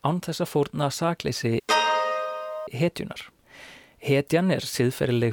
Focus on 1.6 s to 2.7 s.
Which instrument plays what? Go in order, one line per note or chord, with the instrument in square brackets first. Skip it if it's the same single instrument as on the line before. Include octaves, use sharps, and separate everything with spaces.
[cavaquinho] C5 D#5 A#5 D#6